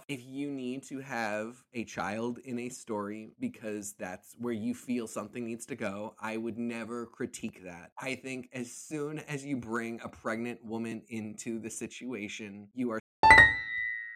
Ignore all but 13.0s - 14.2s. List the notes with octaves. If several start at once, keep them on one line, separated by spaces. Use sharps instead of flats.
A5
B6
A#6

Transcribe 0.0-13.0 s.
If you need to have a child in a story because that's where you feel something needs to go, I would never critique that. I think as soon as you bring a pregnant woman into the situation, you are